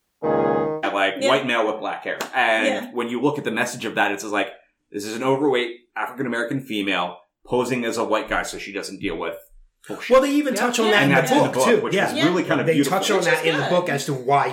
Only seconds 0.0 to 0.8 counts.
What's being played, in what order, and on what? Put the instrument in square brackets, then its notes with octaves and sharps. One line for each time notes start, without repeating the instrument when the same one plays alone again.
[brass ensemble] C#2 A#2 G#4 [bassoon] D#3